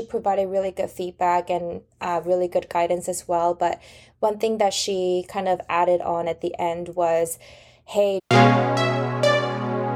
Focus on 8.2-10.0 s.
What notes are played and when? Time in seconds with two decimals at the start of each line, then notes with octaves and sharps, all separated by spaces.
8.31 B2 G#3 C#4 F5
8.77 E5
9.23 D5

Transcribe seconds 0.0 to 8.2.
provided really good feedback and uh, really good guidance as well. But one thing that she kind of added on at the end was, hey,